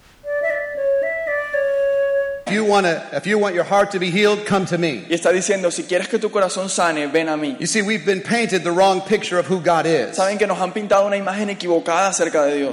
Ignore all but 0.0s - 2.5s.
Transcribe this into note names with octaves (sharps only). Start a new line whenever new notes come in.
D5
E5
D5
C#5
E5
D5
C#5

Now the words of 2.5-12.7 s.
if you want if you want your heart to be healed, come to me. Y está diciendo, si quieres que tu corazón sane, ven a mí. You see, we've been painted the wrong picture of who God is. Saben que nos han pintado una imagen equivocada acerca de Dios.